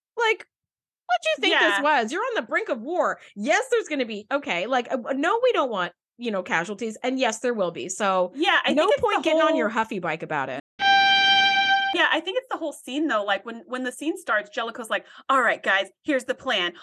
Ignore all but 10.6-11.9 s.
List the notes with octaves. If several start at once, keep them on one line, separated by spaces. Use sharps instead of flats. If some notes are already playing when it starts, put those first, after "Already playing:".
G5